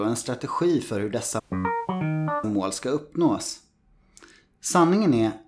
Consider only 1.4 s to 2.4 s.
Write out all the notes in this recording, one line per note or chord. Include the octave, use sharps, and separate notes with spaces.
F#2
A#4
F#3
D#3
D4